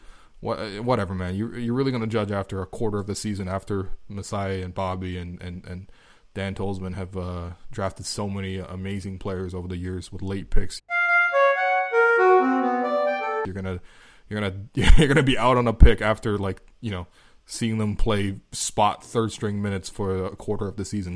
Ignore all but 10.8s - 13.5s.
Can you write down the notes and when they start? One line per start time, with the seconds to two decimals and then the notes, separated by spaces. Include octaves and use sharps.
10.90 F5
11.08 F5
11.33 C#5
11.56 F#5
11.92 A#4
12.18 F#4
12.40 C4
12.61 B3
12.83 D5
13.06 G5
13.21 A4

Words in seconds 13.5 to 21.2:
You're gonna you're gonna you're gonna be out on a pick after like you know seeing them play spot third string minutes for a quarter of the season.